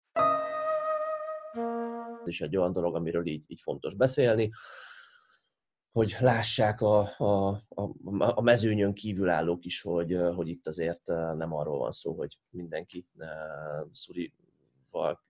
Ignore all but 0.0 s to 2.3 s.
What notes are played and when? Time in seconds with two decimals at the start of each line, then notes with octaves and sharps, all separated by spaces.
0.16 D#5 E5 D#6
1.54 A#3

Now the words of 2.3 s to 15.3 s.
is egy olyan dolog, amiről így, így fontos beszélni hogy lássák a, a, a, a mezőnyön kívülállók is, hogy, hogy itt azért nem arról van szó, hogy mindenki szurival,